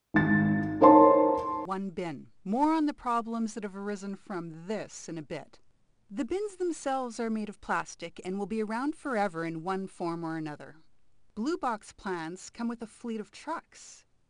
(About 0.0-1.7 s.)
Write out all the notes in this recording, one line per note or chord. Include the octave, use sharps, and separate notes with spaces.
G#1 A6
D#4 A#4 C5 C#5 A5 C6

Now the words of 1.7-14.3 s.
one bin. More on the problems that have arisen from this in a bit. The bins themselves are made of plastic and will be around forever in one form or another. Blue Box plans come with a fleet of trucks.